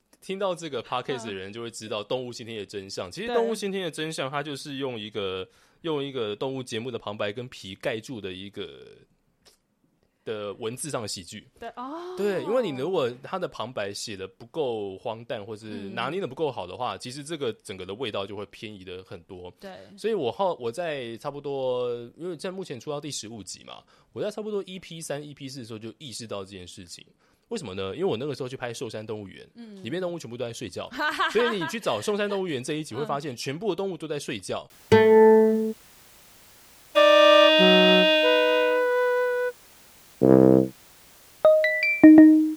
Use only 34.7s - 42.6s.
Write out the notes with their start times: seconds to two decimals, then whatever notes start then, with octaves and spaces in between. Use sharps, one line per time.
34.92 A3
36.95 D#4 D5
37.58 F#3
38.23 B4
40.22 C2
41.45 D#5
41.64 B6
41.83 D7
42.04 D#4
42.18 D#4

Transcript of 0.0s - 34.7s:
听到这个 podcast 的人就会知道动物先天的真相。其实动物先天的真相，它就是用一个用一个动物节目的旁白跟皮盖住的一个。的文字上的喜剧，对哦，对，因为你如果他的旁白写的不够荒诞，或是拿捏的不够好的话，嗯、其实这个整个的味道就会偏移的很多。对，所以我后我在差不多，因为在目前出到第十五集嘛，我在差不多 EP 三、EP 四的时候就意识到这件事情。为什么呢？因为我那个时候去拍《寿山动物园》，嗯，里面动物全部都在睡觉，所以你去找《寿山动物园》这一集， 会发现全部的动物都在睡觉。